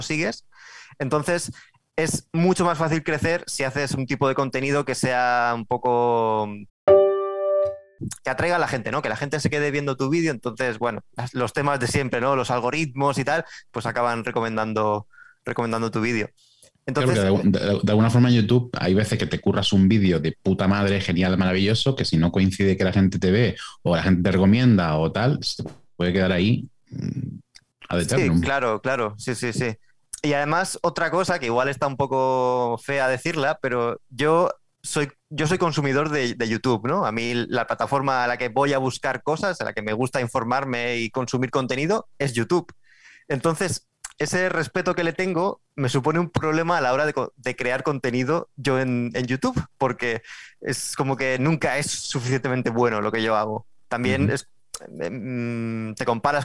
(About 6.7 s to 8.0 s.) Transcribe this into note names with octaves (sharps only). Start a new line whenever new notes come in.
G4 D5